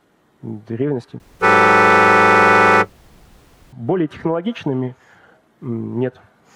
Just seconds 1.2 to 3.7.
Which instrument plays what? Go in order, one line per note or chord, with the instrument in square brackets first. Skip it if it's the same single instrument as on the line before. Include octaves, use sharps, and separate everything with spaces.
[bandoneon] G#2 F#3 G4 A4 B4